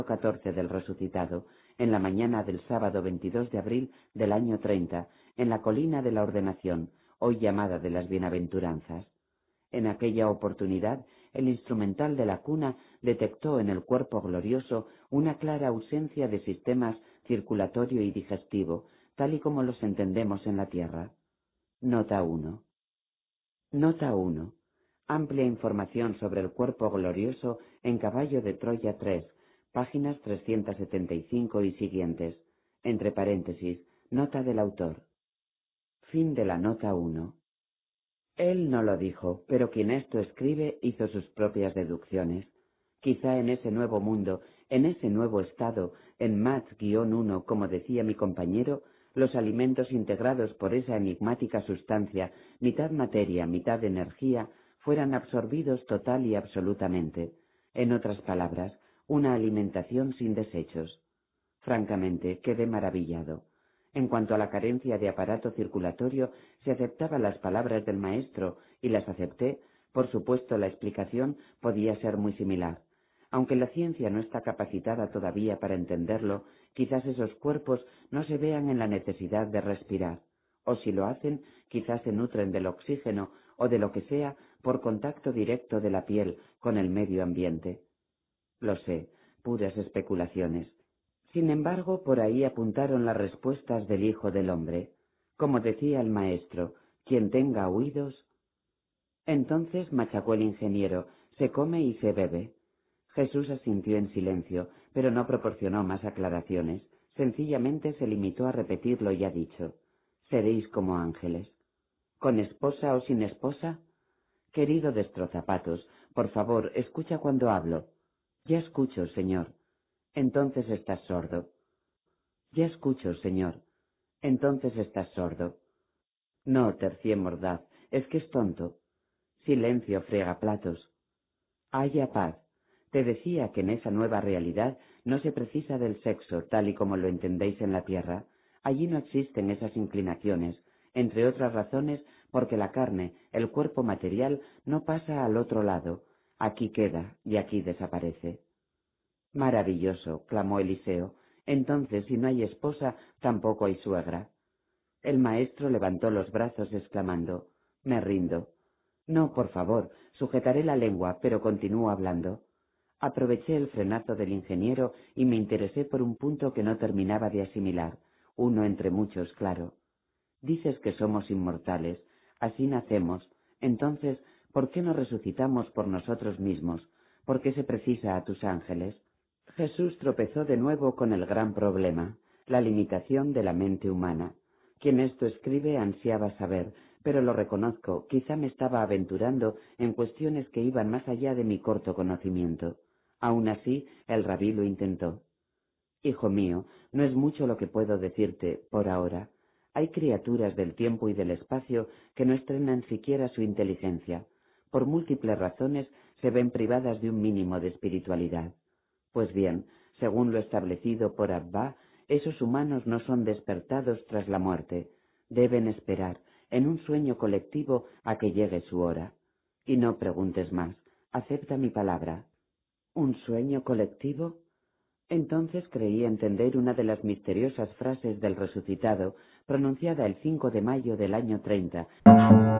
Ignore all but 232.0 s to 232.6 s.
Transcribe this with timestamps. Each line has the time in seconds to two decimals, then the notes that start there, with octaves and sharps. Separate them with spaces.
232.06 A2 F5
232.30 A2